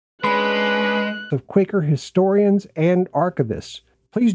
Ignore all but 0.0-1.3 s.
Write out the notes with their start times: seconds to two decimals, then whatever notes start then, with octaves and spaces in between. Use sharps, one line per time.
0.24 G#3 C#4 D4 B4 B5 F#6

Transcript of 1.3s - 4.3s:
of Quaker Historians and Archivists. Please